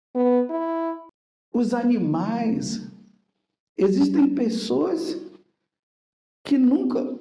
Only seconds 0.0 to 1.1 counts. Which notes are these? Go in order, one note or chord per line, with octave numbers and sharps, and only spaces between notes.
B3
E4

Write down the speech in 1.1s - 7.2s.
os animais. Existem pessoas que nunca.